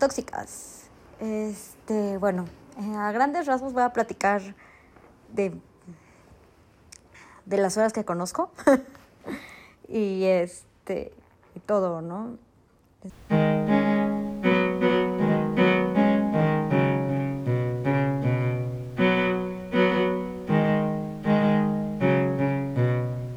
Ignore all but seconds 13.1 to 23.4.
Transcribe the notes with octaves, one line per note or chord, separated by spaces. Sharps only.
D#3 G#3
G#3 C#4
F#3 B3
F#3 B3
D#3 G#3
F#3 B3
G#3 C#4
D#3 G#3
C#3 F#3
C#3
B2
C#3
B2
F#3 B3
F#3 B3
D#3 G#3
D#3 G#3
C#3 F#3
C#3
B2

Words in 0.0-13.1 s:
tóxicas. Este, bueno, eh, a grandes rasgos voy a platicar de, de las suegras que conozco y este, y todo, ¿no? En